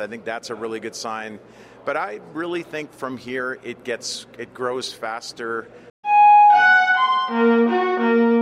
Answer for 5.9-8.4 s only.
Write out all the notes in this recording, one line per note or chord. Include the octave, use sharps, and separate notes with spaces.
G#5
F#5
C6
A#3
F#4
A#3